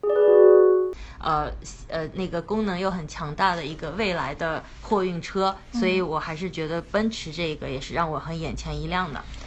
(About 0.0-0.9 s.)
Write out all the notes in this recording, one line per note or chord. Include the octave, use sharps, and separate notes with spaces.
G#4
D5
B4
G#4
F#4